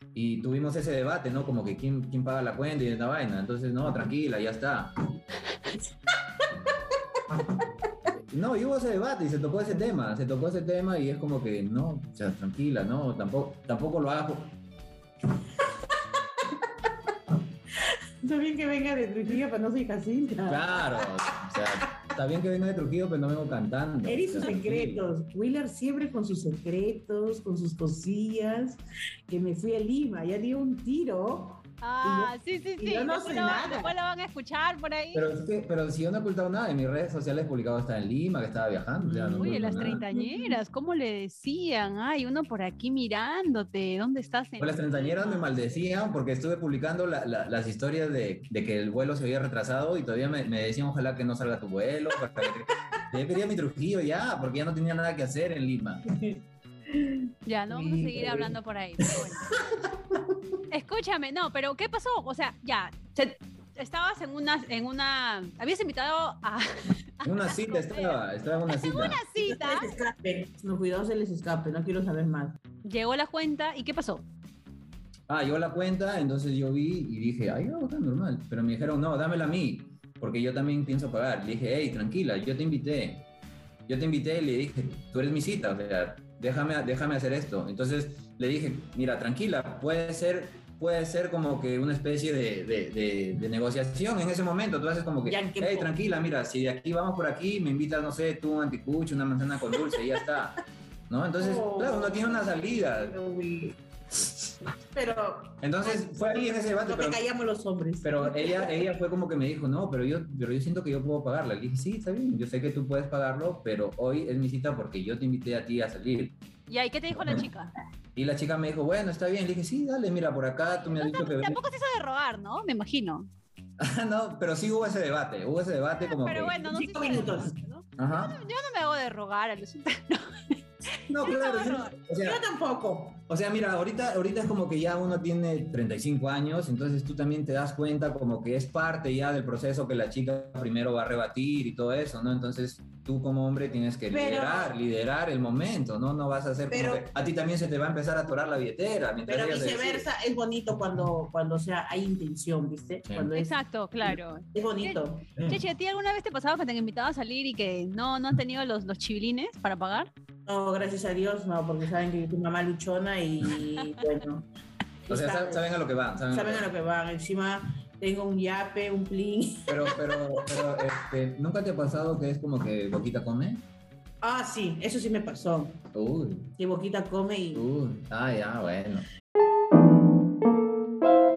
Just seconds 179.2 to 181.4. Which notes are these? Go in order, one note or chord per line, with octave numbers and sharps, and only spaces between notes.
G#4 A5
E3 F3 A3 B3 D4 D#4
A#3 A4
E4 C5 E5 F5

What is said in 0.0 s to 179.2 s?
y tuvimos ese debate, ¿no? Como que quién, quién paga la cuenta y esta vaina. Entonces, no, tranquila, ya está. No, y hubo ese debate y se tocó ese tema, se tocó ese tema y es como que, no, o sea, tranquila, no, tampoco, tampoco lo hago. Está bien que venga de Trujillo, pero no soy Jacinta. Claro, o sea, está bien que venga de Trujillo, pero no vengo cantando. Él y sus secretos. Wheeler siempre con sus secretos, con sus cosillas. Que me fui a Lima, ya dio un tiro. Ah, sí, sí, sí. yo no después, sé lo, nada. después lo van a escuchar por ahí. Pero, es que- pero si yo no he ocultado nada, en mis redes sociales he publicado hasta en Lima, que estaba viajando. o sea, no oculto las nada. treintañeras, ¿cómo le decían? Ay, uno por aquí mirándote, ¿dónde estás? en Pues las treintañeras me maldecían porque estuve publicando la- la- las historias de, de que el vuelo se había retrasado y todavía me, me decían ojalá que no salga tu vuelo. para que- Yo quería mi Trujillo ya, porque ya no tenía nada que hacer en Lima. Ya, no vamos a seguir hablando por ahí. pero bueno. Escúchame, no, pero ¿qué pasó? O sea, ya, se- estabas en una, en una, habías invitado a En una cita estaba, estaba en una cita. una cita, Se les escape. No, cuidado, se les escape. No quiero saber más. llegó la cuenta y ¿qué pasó? Ah, yo la cuenta, entonces yo vi y dije, ay, no, está normal. Pero me dijeron, no, dámela a mí, porque yo también pienso pagar. Le dije, hey, tranquila, yo te invité. Yo te invité y le dije, tú eres mi cita, o sea, déjame, déjame hacer esto. Entonces le dije, mira, tranquila, puede ser, puede ser como que una especie de, de- de- de negociación en ese momento. Tú haces como que, Ya, ¿en qué hey, tranquila, mira, si de aquí vamos por aquí, me invitas, no sé, tú un anticucho, una manzana con dulce y ya está. ¿No? Entonces, Oh. claro, uno tiene una salida. Pero Entonces fue ahí en ese debate, lo que pero, callamos los hombres. pero ella, ella fue como que me dijo, no, pero yo, pero yo siento que yo puedo pagarla. Le dije, sí, está bien, yo sé que tú puedes pagarlo, pero hoy es mi cita porque yo te invité a ti a salir. ¿Y ahí qué te dijo la chica? Y la chica me dijo, bueno, está bien. Le dije, sí, dale, mira, por acá tú me has dicho que... Tampoco se hizo de rogar, ¿no? Me imagino. No, pero sí hubo ese debate, hubo ese debate como Pero que... bueno, no Cinco minutos. rogar, ¿no? Ajá. Yo no me hago de rogar a los No, claro, no, yo- no. o sea, Yo tampoco. O sea, mira, ahorita, ahorita es como que ya uno tiene 35 años, entonces tú también te das cuenta como que es parte ya del proceso que la chica primero va a rebatir y todo eso, ¿no? Entonces tú como hombre tienes que Pero- liderar, liderar el momento, ¿no? No vas a hacer como Pero- que a ti también se te va a empezar a atorar la billetera. mientras Pero viceversa es bonito cuando, cuando o sea, hay intención, ¿viste? Sí. Cuando es, Exacto, claro. es bonito. Cheche, ¿a ti alguna vez te pasaba que te han invitado a salir y que no, no han tenido los, los chivilines para pagar? No, gracias a Dios, no, porque saben que yo soy mamá luchona y bueno. O sea, saben, sa- saben a lo que van. Saben, saben a a lo que van. Encima tengo un yape, un plin. Pero, pero, pero, este, ¿nunca te ha pasado que es como que Boquita come? Ah, sí, eso sí me pasó. Uy, Que Boquita come y, uy, ah, ya, bueno.